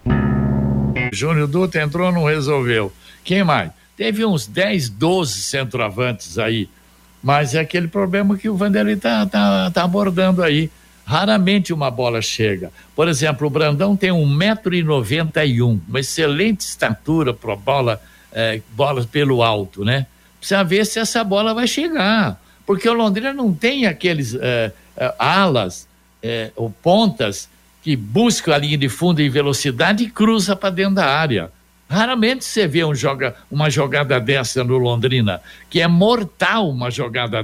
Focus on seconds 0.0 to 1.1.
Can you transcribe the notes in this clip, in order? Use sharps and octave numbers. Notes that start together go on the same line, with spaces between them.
C#2 B2
B2